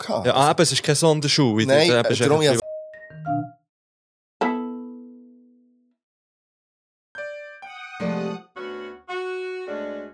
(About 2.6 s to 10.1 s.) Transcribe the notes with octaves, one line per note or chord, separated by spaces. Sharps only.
D#5
A#6
D#3
B2 D4 F5 F6
B3 E4 A4
D5 G6
F#5 G5 D#6
C3 F3 G#3 A3 G4 D5
D2 B3 C#4 F#4
F#4
D2 G#3 C#4 D4 F#4